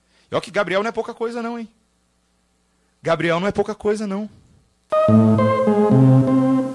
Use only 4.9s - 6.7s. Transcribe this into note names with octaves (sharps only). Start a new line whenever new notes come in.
D#5
A2
C5
G#3
C3
C4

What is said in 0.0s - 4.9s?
E olha que Gabriel não é pouca coisa, não, hein? Gabriel não é pouca coisa, não.